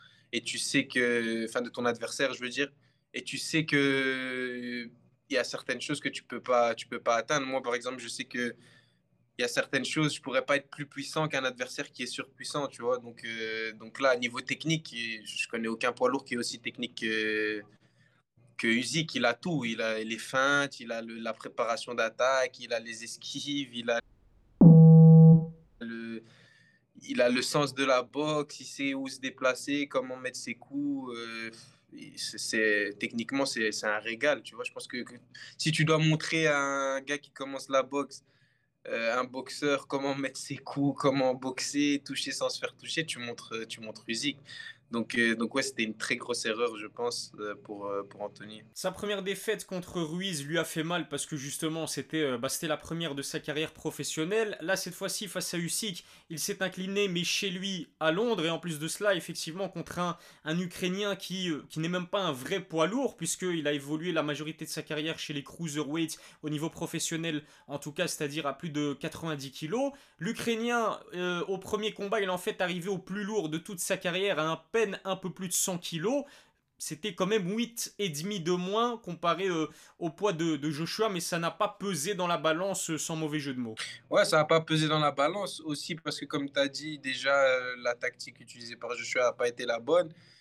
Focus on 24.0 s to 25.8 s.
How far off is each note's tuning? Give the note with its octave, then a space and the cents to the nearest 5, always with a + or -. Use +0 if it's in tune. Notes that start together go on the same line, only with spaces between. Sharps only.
E3 -35